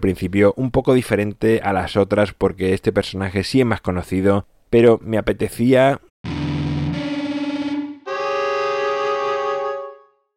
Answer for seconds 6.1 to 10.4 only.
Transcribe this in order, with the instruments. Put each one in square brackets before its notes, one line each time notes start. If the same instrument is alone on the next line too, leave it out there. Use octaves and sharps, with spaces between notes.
[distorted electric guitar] E2 D3
C#4 D4
[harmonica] G4 G#4 C#5